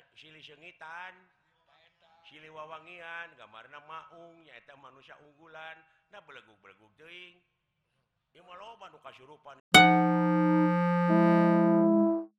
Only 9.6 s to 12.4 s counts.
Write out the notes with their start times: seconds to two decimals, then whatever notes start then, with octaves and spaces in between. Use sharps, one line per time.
9.74 F3 D#4 F#5
11.10 G#3 E4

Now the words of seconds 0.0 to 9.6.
Sili sengitan. Siliwawangian gambarna maung nya nyaeta manusia unggulan. Na beleguk beleguk teuing. Ieu mah loba nu kasurupan